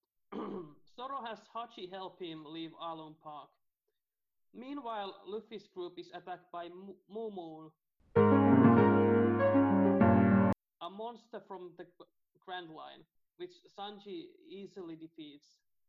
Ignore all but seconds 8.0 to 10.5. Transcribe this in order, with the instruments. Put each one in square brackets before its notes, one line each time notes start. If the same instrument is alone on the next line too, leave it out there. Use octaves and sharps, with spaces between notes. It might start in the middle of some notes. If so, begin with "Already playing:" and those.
[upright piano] G#2 [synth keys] A#4
[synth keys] C#4
A#3
[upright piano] C3
[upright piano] A#2 [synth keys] F4
[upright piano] G#2 [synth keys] A#4
[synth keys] C#4
A#3
F4
C#5
C#4
G3
G4
[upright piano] G2 A#2 [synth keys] C#5
[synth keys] C#4
G3